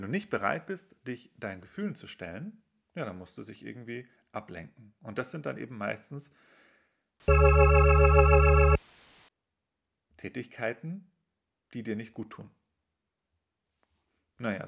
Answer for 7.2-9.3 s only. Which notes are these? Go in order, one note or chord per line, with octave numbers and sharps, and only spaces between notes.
D2 G#4 C#5 E6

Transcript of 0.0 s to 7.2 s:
du nicht bereit bist, dich deinen Gefühlen zu stellen, ja, dann musst du sich irgendwie ablenken. Und das sind dann eben meistens